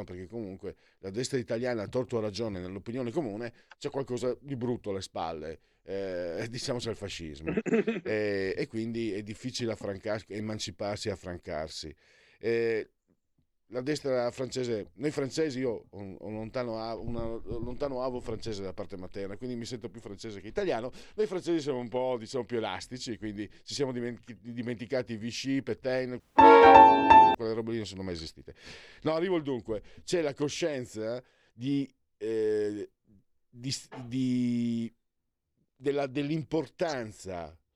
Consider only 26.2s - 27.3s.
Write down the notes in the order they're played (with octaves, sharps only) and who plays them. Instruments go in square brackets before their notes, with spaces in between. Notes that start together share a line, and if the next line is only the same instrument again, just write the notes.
[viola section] C#4 E4 A#4 C#5 [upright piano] A5
[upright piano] G5
A5
A5